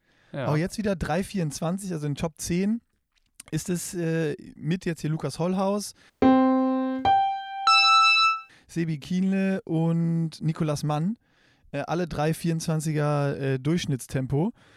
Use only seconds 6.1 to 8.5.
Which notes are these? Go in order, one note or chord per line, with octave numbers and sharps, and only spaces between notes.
C4
G5
E6